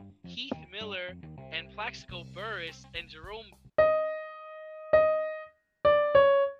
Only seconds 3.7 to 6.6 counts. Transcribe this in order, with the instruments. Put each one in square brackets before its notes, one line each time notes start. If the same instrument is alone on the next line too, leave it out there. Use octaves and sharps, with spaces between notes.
[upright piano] D#5
D#5
D5
C#5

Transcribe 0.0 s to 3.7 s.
Heath Miller and Plaxico Burress and Jerome